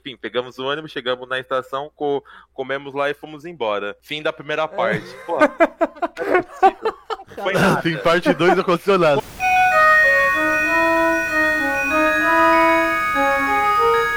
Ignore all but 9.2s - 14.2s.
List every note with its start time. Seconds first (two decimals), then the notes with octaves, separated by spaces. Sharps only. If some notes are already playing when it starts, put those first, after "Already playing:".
9.40 F#5 D#7
9.56 F#6
9.72 D#5 A#6
9.87 A#6
10.03 C#5 F#6
10.19 F#6
10.34 D#4 F#6
10.50 D#7
10.66 E4 A#6
10.81 F#6
10.97 F#6
11.12 D#7
11.28 D#4 A#6
11.44 F#6
11.59 C#4 F#6
11.75 D#7
11.90 D#4 G#6
12.06 G#6
12.21 E4 D#6
12.37 D#6
12.53 C#7
12.69 G#6
12.84 C#7
13.00 C#7
13.15 C#4 G#6
13.31 C#7
13.47 G#4 C#7
13.63 D#6
13.78 A#4 D#6
13.94 G#6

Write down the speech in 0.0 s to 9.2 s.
Enfim, pegamos o ônibus, chegamos na estação, co comemos lá e fomos embora. Fim da primeira parte. Pô, não é possível. Foi nada. Tem parte 2 acondicionada.